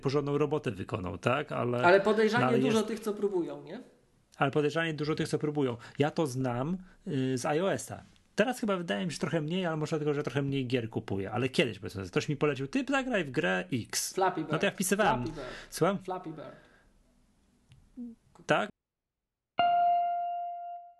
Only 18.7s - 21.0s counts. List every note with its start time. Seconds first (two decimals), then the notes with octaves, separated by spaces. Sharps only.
19.59 F5